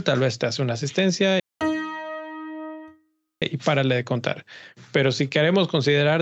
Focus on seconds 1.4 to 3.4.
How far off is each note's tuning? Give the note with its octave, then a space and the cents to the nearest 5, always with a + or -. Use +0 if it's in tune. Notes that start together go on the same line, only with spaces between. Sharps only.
D#4 +10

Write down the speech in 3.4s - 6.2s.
y párale de contar. Pero si queremos considerar